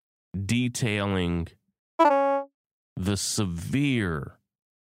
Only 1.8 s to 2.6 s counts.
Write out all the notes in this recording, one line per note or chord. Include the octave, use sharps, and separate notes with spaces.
E4
D4
C#4